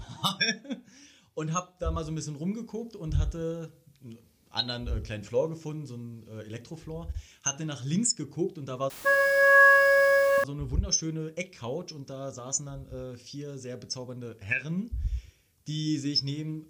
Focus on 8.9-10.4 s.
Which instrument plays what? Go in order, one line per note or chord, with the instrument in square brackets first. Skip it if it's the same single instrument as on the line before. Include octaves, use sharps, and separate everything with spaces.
[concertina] C#5